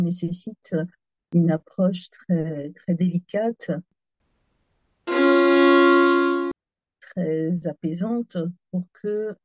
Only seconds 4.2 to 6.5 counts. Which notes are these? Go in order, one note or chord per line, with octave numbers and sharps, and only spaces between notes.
C#4 F4